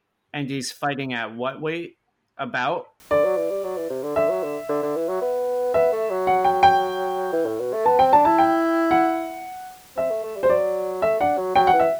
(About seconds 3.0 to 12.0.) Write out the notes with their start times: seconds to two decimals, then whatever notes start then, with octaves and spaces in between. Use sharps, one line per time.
3.11 D3 D5
3.24 F#3
3.37 E3
3.50 G3
3.63 F#3
3.77 E3
3.90 C3
4.03 D3
4.16 D3 E5
4.30 F#3
4.43 D3
4.69 D3
4.82 D3
4.96 E3
5.08 F#3
5.22 B3
5.74 B3 E5
5.92 A3
6.10 F#3
6.27 F#5
6.44 G5
6.63 G5
7.32 E3
7.46 A2
7.60 B2
7.73 A3
7.86 B3 A5
7.99 C4 G5
8.13 D4 A5
8.25 E4 A5
8.38 G5
8.91 F#5
9.96 C4 E5
10.11 A3
10.24 A3
10.36 G3
10.43 C5
10.49 F#3 D5
11.02 A3 E5
11.20 D4 F#5
11.37 F#3
11.55 F#3 G5
11.67 F#5
11.73 E3
11.80 E5